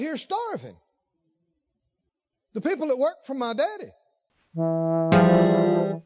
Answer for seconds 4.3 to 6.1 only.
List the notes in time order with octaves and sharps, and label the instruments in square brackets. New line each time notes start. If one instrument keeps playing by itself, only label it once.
[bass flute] E3
[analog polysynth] F3 [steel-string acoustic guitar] G3 G#4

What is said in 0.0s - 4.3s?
here starving. The people that work for my daddy